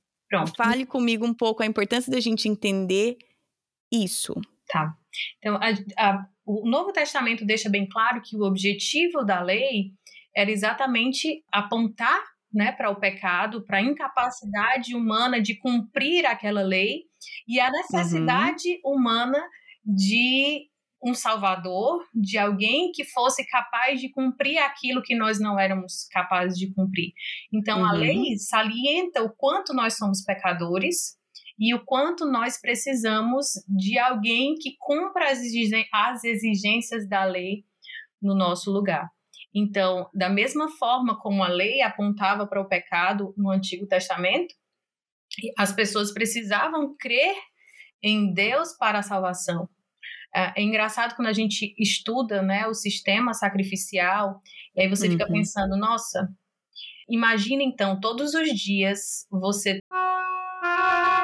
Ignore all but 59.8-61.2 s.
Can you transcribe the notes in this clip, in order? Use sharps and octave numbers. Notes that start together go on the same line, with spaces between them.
F#4
F4
F#4
F4
F#4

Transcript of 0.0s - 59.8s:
Pronto. Fale comigo um pouco a importância da gente entender isso. Tá. Então, a- o Novo Testamento deixa bem claro que o objetivo da lei era exatamente apontar né, para o pecado, para a incapacidade humana de cumprir aquela lei e a necessidade humana de um salvador, de alguém que fosse capaz de cumprir aquilo que nós não éramos capazes de cumprir. Então, a Uhum. lei salienta o quanto nós somos pecadores, e o quanto nós precisamos de alguém que cumpra as exigências da lei no nosso lugar. Então, da mesma forma como a lei apontava para o pecado no Antigo Testamento, as pessoas precisavam crer em Deus para a salvação. É é engraçado quando a gente estuda né, o sistema sacrificial, e aí você fica Uhum. pensando, nossa, Imagina então todos os dias você